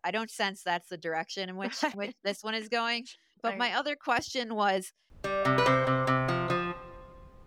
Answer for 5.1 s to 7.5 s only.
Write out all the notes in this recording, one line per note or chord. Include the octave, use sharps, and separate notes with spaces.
G3
C3
B4
C3 C5
C3
C3
F3
F3